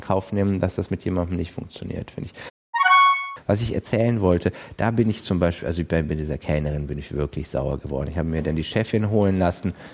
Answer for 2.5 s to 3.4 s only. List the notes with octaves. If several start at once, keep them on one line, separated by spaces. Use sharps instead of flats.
A#5
C#6
F#5
C#6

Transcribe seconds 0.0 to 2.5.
Kauf nehmen, dass das mit jemandem nicht funktioniert, finde ich.